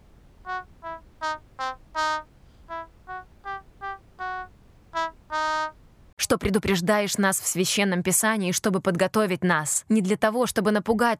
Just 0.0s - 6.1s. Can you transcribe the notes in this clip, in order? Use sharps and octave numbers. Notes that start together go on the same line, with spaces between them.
F#4
E4
D#4
C4
D#4
E4
F#4
G4
G4
F#4
E4
D#4